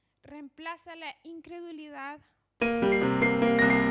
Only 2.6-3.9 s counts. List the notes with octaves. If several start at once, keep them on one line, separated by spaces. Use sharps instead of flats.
A#3 D#7
G3
C7
C3
A#3 C7
A#3
C2 A#6
C7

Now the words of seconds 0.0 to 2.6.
reemplaza la incredulidad